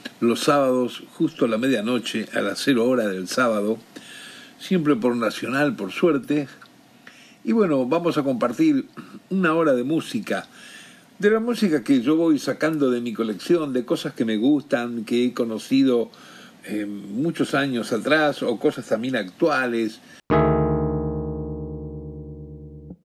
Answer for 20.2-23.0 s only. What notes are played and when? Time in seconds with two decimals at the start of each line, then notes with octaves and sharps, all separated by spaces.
20.30 D2 D#3 G#4 E5